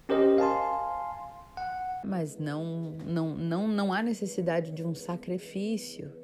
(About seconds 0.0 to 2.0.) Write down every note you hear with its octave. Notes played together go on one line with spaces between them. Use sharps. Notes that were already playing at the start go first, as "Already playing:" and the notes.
C#4 G4 A#4 C5 D#5
F5 G#5 A5 C6
F#5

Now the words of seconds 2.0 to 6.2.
Mas não, não, não, não há necessidade de um sacrifício,